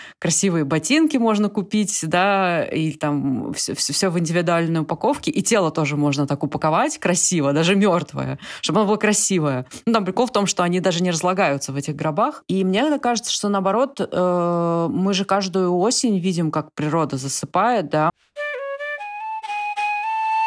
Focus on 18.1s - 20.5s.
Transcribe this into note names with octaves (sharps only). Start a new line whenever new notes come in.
D5
B4
C#5
D5
G#5
A5
A5
G#5
G#5
A5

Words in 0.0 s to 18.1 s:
красивые ботинки можно купить, да, и там все, все, все в индивидуальной упаковке, и тело тоже можно так упаковать красиво, даже мертвое, чтобы оно было красивое. Ну, там прикол в том, что они даже не разлагаются в этих гробах. И мне кажется, что наоборот, э, мы же каждую осень видим, как природа засыпает, да,